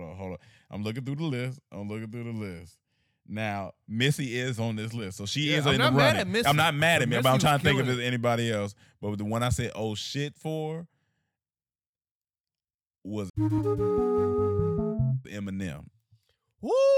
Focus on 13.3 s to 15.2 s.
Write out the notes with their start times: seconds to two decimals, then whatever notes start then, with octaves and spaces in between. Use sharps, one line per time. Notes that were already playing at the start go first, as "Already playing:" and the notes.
13.37 A2 D#4
13.51 D#4
13.58 D4
13.64 G#4
13.77 F#3 G#4
13.98 B3
14.17 G2
14.38 G2
14.59 E3
14.78 A3
14.99 C3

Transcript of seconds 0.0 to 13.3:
on, hold on. I'm looking through the list. I'm looking through the list. Now, Missy is on this list, so she Yeah, is I'm in not the mad running. at Missy. I'm not mad at me, Missy but I'm trying to think if there's anybody else. But the one I said, "Oh shit," for was